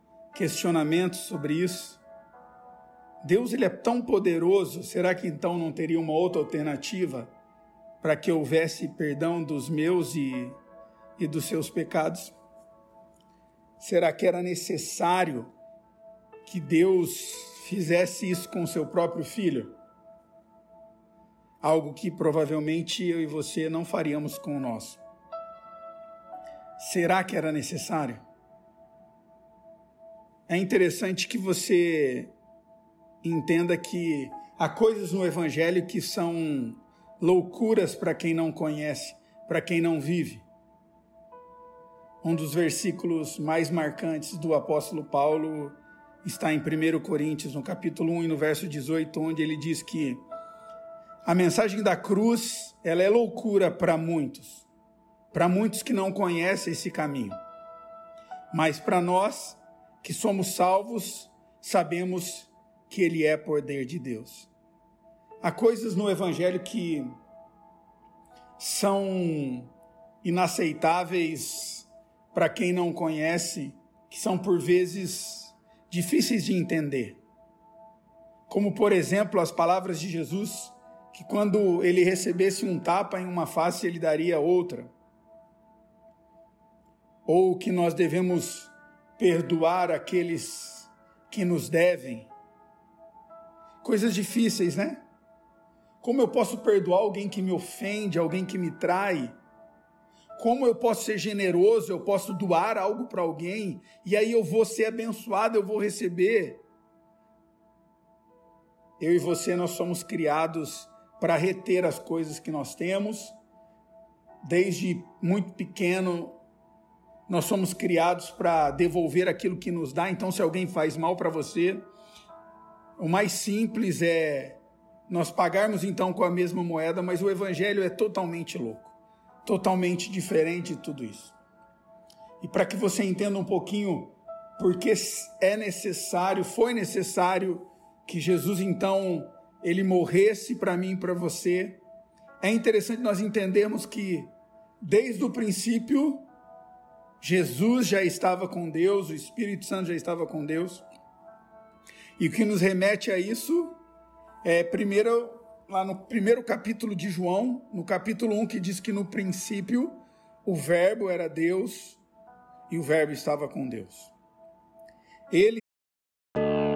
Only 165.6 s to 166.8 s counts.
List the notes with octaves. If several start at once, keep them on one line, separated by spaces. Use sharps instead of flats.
D2 A4 D#5